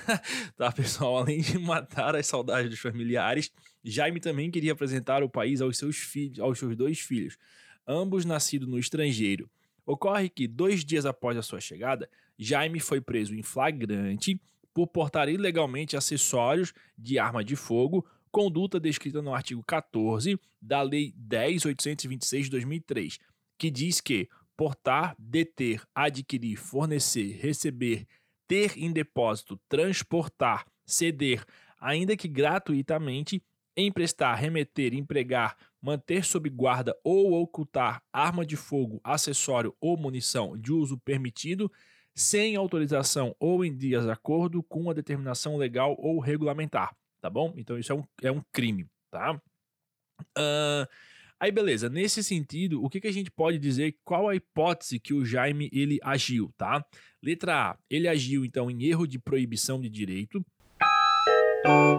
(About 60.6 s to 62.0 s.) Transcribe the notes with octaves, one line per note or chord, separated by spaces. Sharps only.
G5 G#5 D#6 E6 D#7
A4 B4 D#5
D3 F#4 B4 C5 F#5 A5 D7